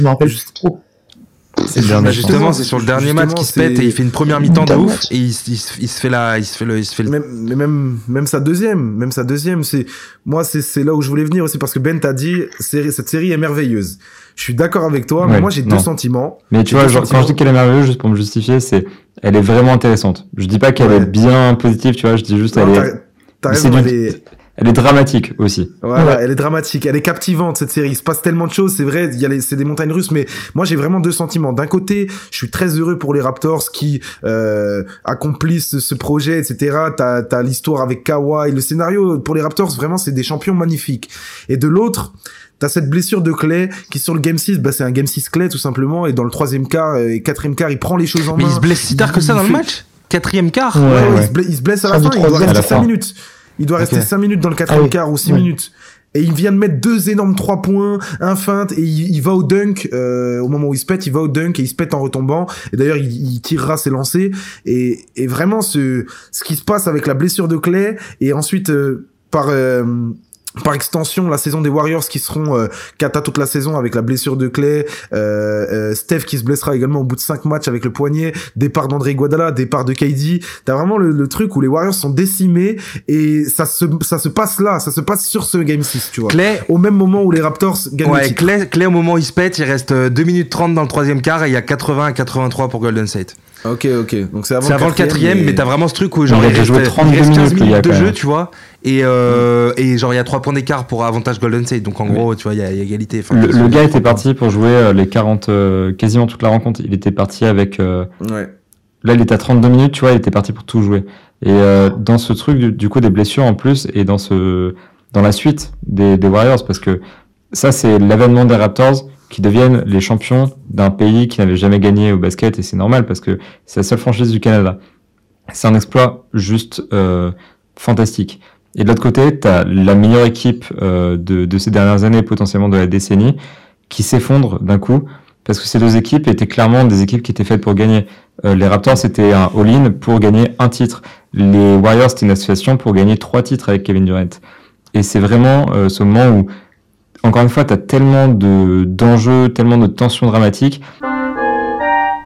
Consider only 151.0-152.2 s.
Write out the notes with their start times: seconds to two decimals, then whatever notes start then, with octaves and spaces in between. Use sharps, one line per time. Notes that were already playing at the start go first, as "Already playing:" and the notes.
151.02 C4 D4
151.36 C2 G2 B3 C5 D5 G#5
151.79 D4 G5 A#5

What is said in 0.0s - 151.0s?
je me rappelle Juste- trop. C'est le Bah, dernier. justement, c'est sur le dernier match qui se pète et il fait une première mi-temps de ouf match. et il, se- il se- il se fait la il se fait le il se fait le Même, mais même, même sa deuxième, même sa deuxième, c'est, moi, c'est, c'est là où je voulais venir aussi parce que Ben t'a dit, cette série est merveilleuse. Je suis d'accord avec toi, mais moi, j'ai deux sentiments. Mais tu vois, quand je dis qu'elle est merveilleuse, juste pour me justifier, c'est, elle est vraiment intéressante. Je dis pas qu'elle Ouais. est bien positive, tu vois, je dis juste, Non, elle est, t'as c'est du- elle est- dramatique aussi. Voilà, elle est dramatique, elle est captivante cette série. Il se passe tellement de choses, c'est vrai. Il y a les, c'est des montagnes russes, mais moi j'ai vraiment deux sentiments. D'un côté, je suis très heureux pour les Raptors qui euh, accomplissent ce projet, etc. T'as t'as l'histoire avec Kawhi, le scénario pour les Raptors vraiment c'est des champions magnifiques. Et de l'autre. T'as cette blessure de Clay qui sur le game 6, bah c'est un game 6 Clay tout simplement et dans le troisième quart et quatrième quart il prend les choses en Mais main. il se blesse si tard que ça dans le match? Quatrième quart? Ouais, Ouais, ouais, ouais. Il, se blesse, il se blesse à la Fin il doit troisième. À la rester 5 fin. minutes. Il doit rester Ok. 5 minutes dans le quatrième Ah oui. quart ou 6 Ouais. minutes. Et il vient de mettre deux énormes 3 points, un feinte, et il, il va au dunk, euh, au moment où il se pète, il va au dunk et il se pète en retombant. Et d'ailleurs, il, il tirera ses lancers. Et, et vraiment, ce, ce qui se passe avec la blessure de Clay, et ensuite, euh, par... euh, par extension, la saison des Warriors qui seront euh, cata toute la saison avec la blessure de Clay, euh, euh, Steph qui se blessera également au bout de cinq matchs avec le poignet, départ d'André Guadala, départ de KD. T'as vraiment le, le truc où les Warriors sont décimés et ça se, ça se passe là, ça se passe sur ce Game 6, tu vois. Clay, Au même moment où les Raptors gagnent le ouais, titre. Clay, Clay, au moment où il se pète, il reste euh, 2 minutes 30 dans le troisième quart et il y a 80 à 83 pour Golden State. Ok, ok. Donc c'est avant, C'est avant le quatrième, mais t'as vraiment ce truc où genre Il reste, joué il 32 reste 15 minutes, le minutes de jeu, tu vois. Et, euh, et genre il y a 3 points d'écart pour avantage Golden State. Donc en gros, tu vois, il y a, il y a égalité. Enfin, Le, gars était parti pour jouer euh, les 40, euh, quasiment toute la rencontre. Il était parti avec, euh, Ouais. là il était à 32 minutes, tu vois, il était parti pour tout jouer. Et euh, dans ce truc du, du coup des blessures en plus et dans ce, dans la suite des, des Warriors, parce que ça c'est l'avènement des Raptors qui deviennent les champions d'un pays qui n'avait jamais gagné au basket et c'est normal parce que c'est la seule franchise du Canada. C'est un exploit juste euh, fantastique. Et de l'autre côté, tu as la meilleure équipe euh, de, de ces dernières années, potentiellement de la décennie, qui s'effondre d'un coup, parce que ces deux équipes étaient clairement des équipes qui étaient faites pour gagner. Euh, les Raptors, c'était un all-in pour gagner un titre. Les Warriors, c'était une association pour gagner trois titres avec Kevin Durant. Et c'est vraiment euh, ce moment où, encore une fois, tu as tellement de d'enjeux, tellement de tensions dramatiques,